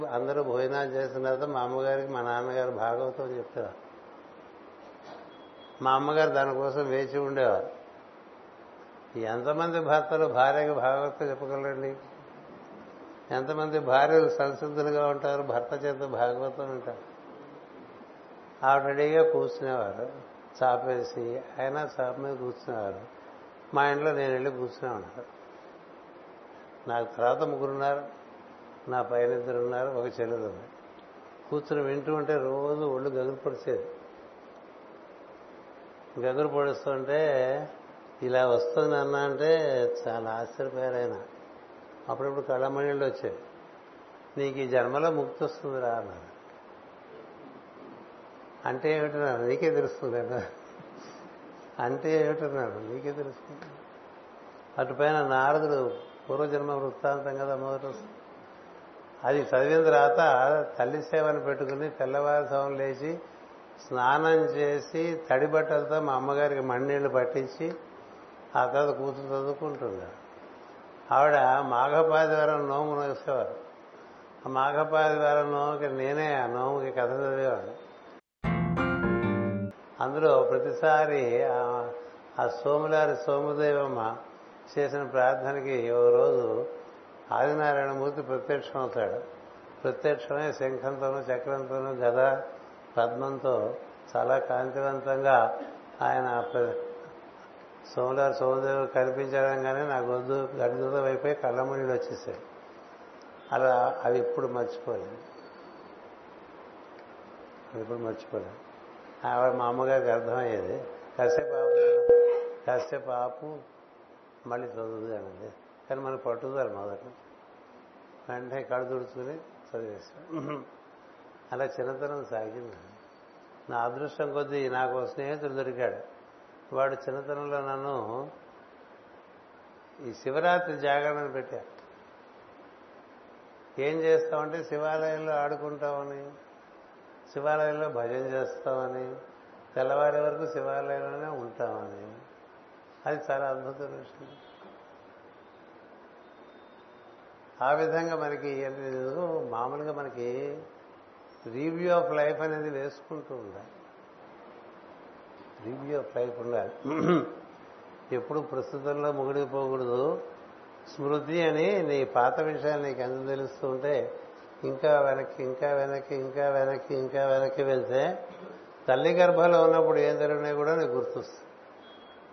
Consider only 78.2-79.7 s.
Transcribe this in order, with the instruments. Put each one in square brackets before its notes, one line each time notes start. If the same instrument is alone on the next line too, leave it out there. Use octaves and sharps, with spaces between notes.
[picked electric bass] B1 E2 [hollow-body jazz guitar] E3 F3 A3
[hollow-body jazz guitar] F#2 F3 [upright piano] C4 D6 F6
[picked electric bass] A#1 F#3 G#3 [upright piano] A#2
[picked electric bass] G#2 G3 G#3 [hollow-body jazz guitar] D4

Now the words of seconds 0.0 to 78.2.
అందరూ భోజనాలు చేసిన తర్వాత మా అమ్మగారికి మా నాన్నగారు భాగవతం చెప్పేవారు మా అమ్మగారు దానికోసం వేచి ఉండేవారు. ఎంతమంది భర్తలు భార్యకి భాగవతం చెప్పగలరండి? ఎంతమంది భార్యలు సంసిద్ధులుగా ఉంటారు భర్త చేత భాగవతం ఉంటారు ఆవిడ రెడీగా కూర్చునేవారు చాపేసి ఆయన చాప మీద కూర్చునేవారు. మా ఇంట్లో నేను వెళ్ళి కూర్చునే ఉన్నారు నాకు తర్వాత ముగ్గురున్నారు నా పైన ఇద్దరు ఉన్నారు ఒక చెల్లెలు ఉంది కూర్చుని వింటూ ఉంటే రోజు ఒళ్ళు గగురు పొడిచేది. గగురు పొడుస్తుంటే ఇలా వస్తుంది అన్న అంటే చాలా ఆశ్చర్యపోయారు ఆయన అప్పుడప్పుడు కళ్ళమణిళ్ళు వచ్చాయి. నీకు ఈ జన్మలో ముక్తి వస్తుందిరా అన్నారు అంటే ఏమిటన్నారు నీకే తెలుస్తుంది అన్నారు అంటే ఏమిటన్నారు నీకే తెలుస్తుంది. అటుపైన నారదుడు పూర్వజన్మ వృత్తాంతం కదా మొదట వస్తుంది. అది చదివిన తర్వాత తల్లి సేవను పెట్టుకుని తెల్లవారుసం లేచి స్నానం చేసి తడి బట్టలతో మా అమ్మగారికి మಣ್ಣీళ్ళు పట్టించి ఆ తర్వాత కూతురు చదువుకుంటున్నారు ఆవిడ మాఘపాదివారం నోము నోసేవారు. ఆ మాఘపాదివారం నోముకి నేనే ఆ నోముకి కథ చదివేవాడు